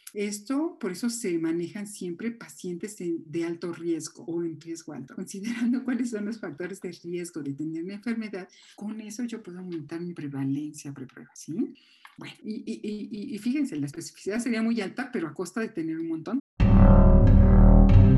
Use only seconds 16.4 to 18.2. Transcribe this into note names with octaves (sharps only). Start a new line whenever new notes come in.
D1 G2
D#1
G2 C3